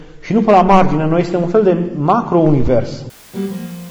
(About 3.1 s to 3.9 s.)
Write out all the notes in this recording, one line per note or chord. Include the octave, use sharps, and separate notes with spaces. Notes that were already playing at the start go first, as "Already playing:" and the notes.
F#3 G3 A#3 F#4
F3 A#3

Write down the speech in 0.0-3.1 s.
și nu pe la margine. Noi este un fel de macro-univers.